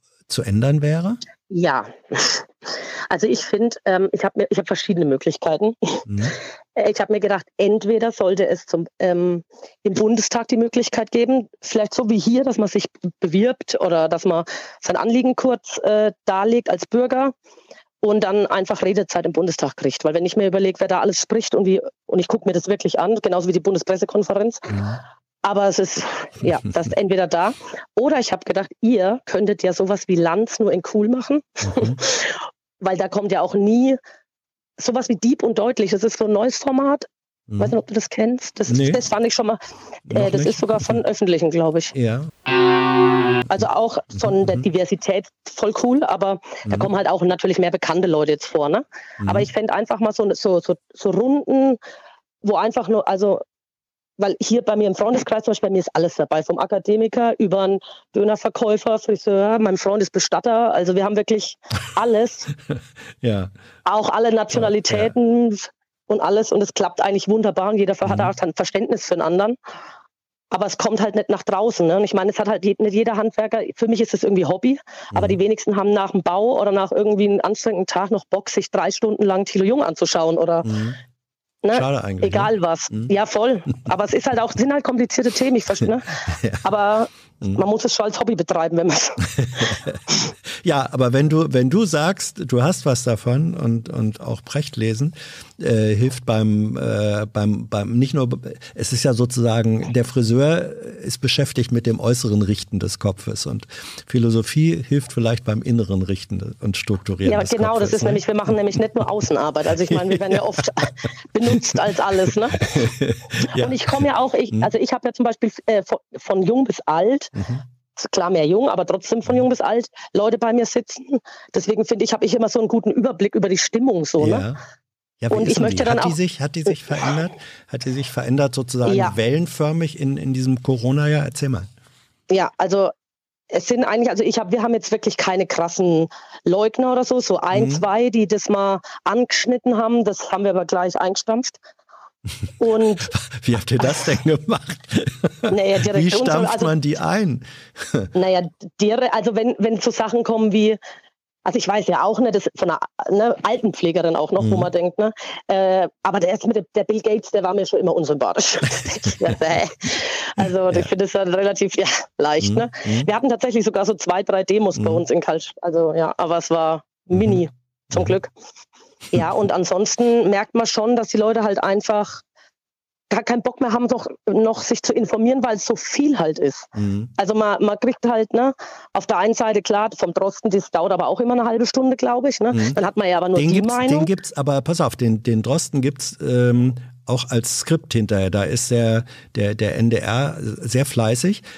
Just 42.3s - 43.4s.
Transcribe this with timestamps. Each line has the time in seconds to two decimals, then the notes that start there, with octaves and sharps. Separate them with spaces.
42.48 C3 F#4
43.20 B2